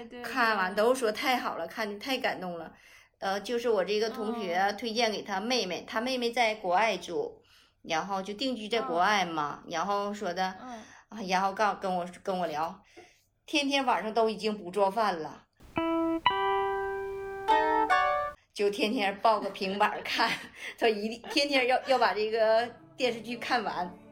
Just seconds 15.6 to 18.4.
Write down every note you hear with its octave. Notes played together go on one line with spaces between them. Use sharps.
E4
G4 B5
D#4 A4
C#5 D5 F#5